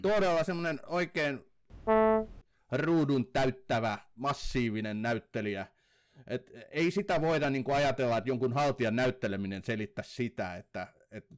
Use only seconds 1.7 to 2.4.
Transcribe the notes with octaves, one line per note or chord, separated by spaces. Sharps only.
A3